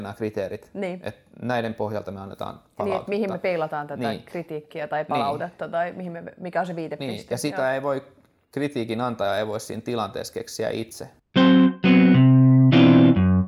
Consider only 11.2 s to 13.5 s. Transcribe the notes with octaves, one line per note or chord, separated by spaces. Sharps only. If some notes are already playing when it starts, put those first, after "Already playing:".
F#3 C4 C5
F#3 B3 C4
C3
B2 E3 C4 D4 F4
F#2